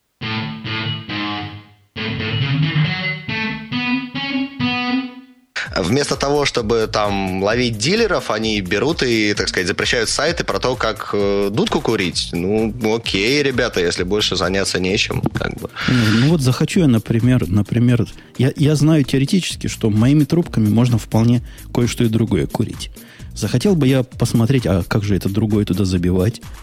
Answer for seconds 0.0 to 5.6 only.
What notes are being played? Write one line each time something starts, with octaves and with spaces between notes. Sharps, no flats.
A2
A2
G#2
A2
A2
C#3
E3
F#3
A3
B3
C#4
B3